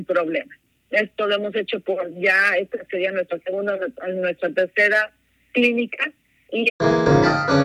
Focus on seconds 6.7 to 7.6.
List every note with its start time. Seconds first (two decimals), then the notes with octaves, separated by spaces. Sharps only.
6.80 E3 G#3 A#3
7.06 A#1 G#2 C#3 A#3
7.23 D#5 F5 G5 A5 B5
7.48 C#3 C#4 D4 B4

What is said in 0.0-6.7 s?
problema. Esto lo hemos hecho por ya, esta sería nuestra segunda, nuestra tercera clínica y